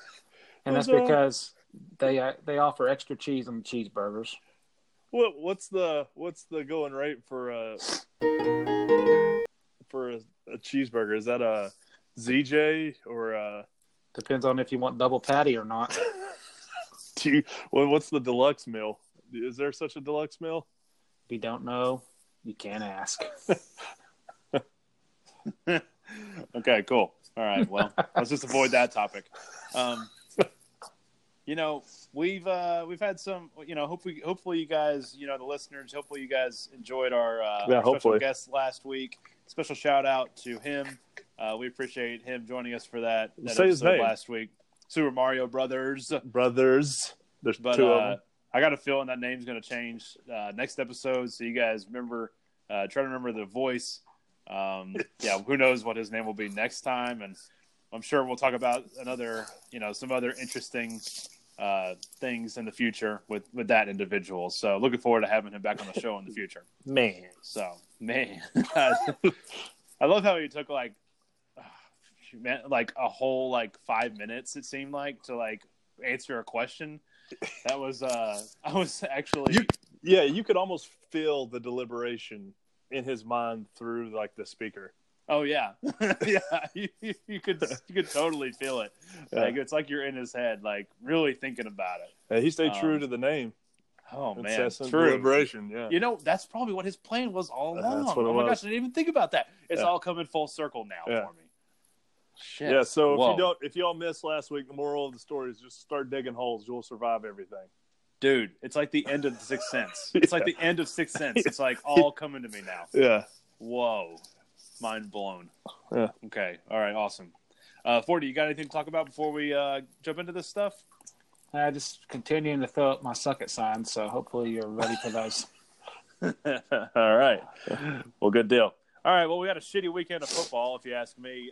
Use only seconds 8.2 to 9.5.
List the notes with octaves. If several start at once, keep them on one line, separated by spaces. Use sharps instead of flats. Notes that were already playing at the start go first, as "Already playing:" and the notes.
D#4 A#4
G#4
B2 A#4
D#4 G#4
G#3 A#4
B4
A#4
E3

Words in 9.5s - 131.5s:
for a, a cheeseburger? Is that a ZJ or uh Depends on if you want double patty or not. do you, well, what's the deluxe meal? Is there such a deluxe meal? If you don't know, you can't ask. Okay, cool. All right. Well, let's just avoid that topic. Um, you know, we've uh, we've had some. You know, hopefully, hopefully you guys, you know, the listeners, hopefully you guys enjoyed our, uh, Yeah, our special guest last week. Special shout out to him. Uh, we appreciate him joining us for that, that Say his episode name. last week. Super Mario Brothers. Brothers. There's But two uh, of them. I got a feeling that name's going to change uh, next episode. So you guys remember, uh, try to remember the voice. Um, yeah, who knows what his name will be next time, and I'm sure we'll talk about another, you know, some other interesting uh, things in the future with with that individual. So looking forward to having him back on the show in the future. Man. So man, I love how he took like, man, like a whole like five minutes. It seemed like to like answer a question. That was uh, I was actually You- Yeah, you could almost feel the deliberation in his mind through like the speaker. oh yeah, yeah. You, you, could you could totally feel it. Yeah. Like it's like you're in his head, like really thinking about it. Uh, he stayed true Um, to the name. Oh man, Incessant true. deliberation. Yeah. You know, that's probably what his plan was all along. it oh my was. gosh, I didn't even think about that. It's Yeah. all coming full circle now Yeah. for me. Shit. Yeah, so if you don't, if y'all missed last week, the moral of the story is just start digging holes. You'll survive everything. dude, it's like the end of the Sixth Sense. It's like the end of Sixth Sense. It's like all coming to me now. Yeah, Whoa, mind blown. Yeah. Okay. All right. Awesome. Uh, Forty, you got anything to talk about before we uh, jump into this stuff? I just continuing to throw up my suck it signs, so hopefully you're ready for those. All right. Well, good deal. All right. Well, we had a shitty weekend of football, if you ask me.